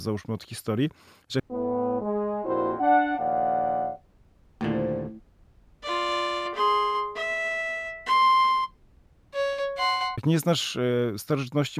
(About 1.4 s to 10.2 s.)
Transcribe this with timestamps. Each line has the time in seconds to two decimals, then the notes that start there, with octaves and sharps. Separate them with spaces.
1.51 A2 B3
2.01 G#3
2.44 A#1 F2 A#2 E4 F#4 C5
2.80 D4 F#5
3.18 A#1 D#2 D5 F5 F#5
4.61 D#2 A#2 D3 F3 A3 C4 E4
5.83 F4 D5
6.54 G#4 C6
7.15 E5
8.06 C6
9.34 C#5
9.78 F#5 C6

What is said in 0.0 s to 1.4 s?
załóżmy od historii, że